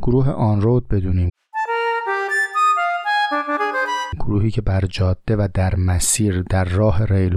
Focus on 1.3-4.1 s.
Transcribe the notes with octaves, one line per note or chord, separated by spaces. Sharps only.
A5
A#4
G4
A6
D#6
F5
G#5
D4
D4
G#4
C5
B5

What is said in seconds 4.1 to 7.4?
گروهی که بر جاده و در مسیر در راه ریل